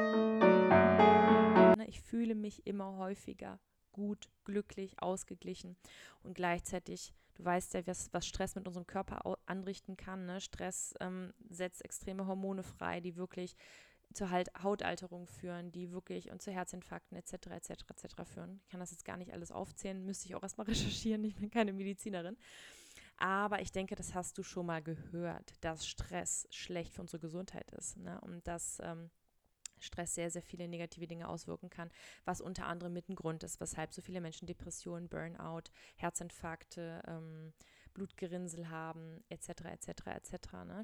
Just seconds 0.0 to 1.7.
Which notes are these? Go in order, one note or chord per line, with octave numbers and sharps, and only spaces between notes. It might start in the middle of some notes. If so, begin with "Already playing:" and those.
Already playing: A3 D#5
A3
F#3 D5
F#2
A3 G#4
A3
F#3 E4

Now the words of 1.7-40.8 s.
Ne? Ich fühle mich immer häufiger gut, glücklich, ausgeglichen und gleichzeitig, du weißt ja, was, was Stress mit unserem Körper anrichten kann. Ne? Stress ähm, setzt extreme Hormone frei, die wirklich zur halt Hautalterung führen, die wirklich und zu Herzinfarkten etc. etc. etc. führen. Ich kann das jetzt gar nicht alles aufzählen, müsste ich auch erstmal recherchieren, ich bin keine Medizinerin. Aber ich denke, das hast du schon mal gehört, dass Stress schlecht für unsere Gesundheit ist. Ne? Und dass ähm, Stress sehr, sehr viele negative Dinge auswirken kann, was unter anderem mit ein Grund ist, weshalb so viele Menschen Depressionen, Burnout, Herzinfarkte, ähm, Blutgerinnsel haben, etc., etc., etc., ne?